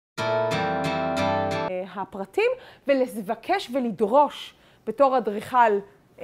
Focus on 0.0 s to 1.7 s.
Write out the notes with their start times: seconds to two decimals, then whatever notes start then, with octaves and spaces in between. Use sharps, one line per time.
0.18 A#2 A3 E4 A#4
0.51 F2 E3 G3 C4
0.84 F2 E3 G3 C4
1.17 G2 E3 G3 D4 A4
1.51 E3 G3 D4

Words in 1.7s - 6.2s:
הפרטים, ולבקש ולדרוש בתור אדריכל